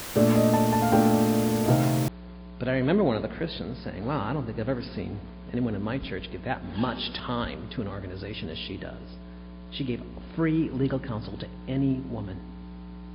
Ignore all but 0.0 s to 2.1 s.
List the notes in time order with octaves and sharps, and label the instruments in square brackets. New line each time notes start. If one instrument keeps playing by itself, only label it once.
[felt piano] A#2 A3 D4 D5
D#5
A5
A5
F5
A#2 A3 D4 G5
D#5
C3 D#3 A3 C4 F5